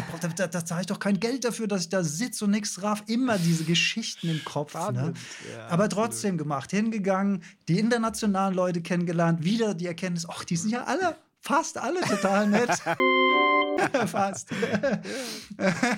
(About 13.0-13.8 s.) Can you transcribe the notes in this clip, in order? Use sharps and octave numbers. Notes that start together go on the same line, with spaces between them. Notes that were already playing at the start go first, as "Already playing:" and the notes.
Already playing: C4 F#4 C5 C6
D4 G4 D5 F#5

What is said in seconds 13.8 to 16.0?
fast.